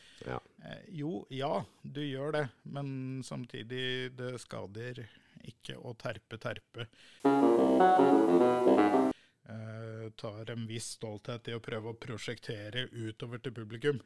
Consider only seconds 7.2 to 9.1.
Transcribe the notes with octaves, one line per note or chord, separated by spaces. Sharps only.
C#3
A#2
C2
F#3
C#3
A2
F2
B2
C2
G#2
C3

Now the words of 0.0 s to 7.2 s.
ja. Uh, jo, ja, du gjør det, men samtidig, det skader ikke å terpe, terpe.